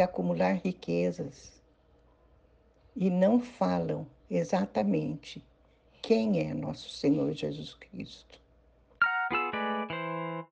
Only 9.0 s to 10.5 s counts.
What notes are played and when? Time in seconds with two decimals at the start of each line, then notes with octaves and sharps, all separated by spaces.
9.02 F#5 A#5 F6
9.31 B3 F4 G#4 E6
9.53 G#3 A3 G#4 B4 D5
9.90 E3 C5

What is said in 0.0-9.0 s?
acumular riquezas e não falam exatamente quem é nosso Senhor Jesus Cristo.